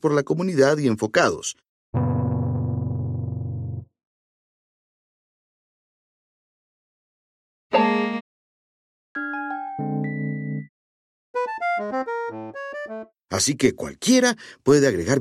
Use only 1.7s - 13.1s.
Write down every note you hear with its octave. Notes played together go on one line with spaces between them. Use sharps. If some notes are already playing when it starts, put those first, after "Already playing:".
F#2 A#2 C#3 B3
G#3 A#3 G#4 C#5 A5
D4 F6 G#6
G#5
G5
D3 G#3 C4
B6
B4
A5
F5
G#3
C4
A#4
A2
C#5
D5
A3